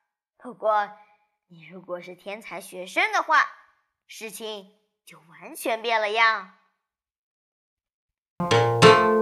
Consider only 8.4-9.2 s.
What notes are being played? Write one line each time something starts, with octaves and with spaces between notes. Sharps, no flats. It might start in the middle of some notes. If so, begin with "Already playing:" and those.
Already playing: F3
A#2
F3 A3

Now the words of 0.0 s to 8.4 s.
不过，你如果是天才学生的话，事情就完全变了样。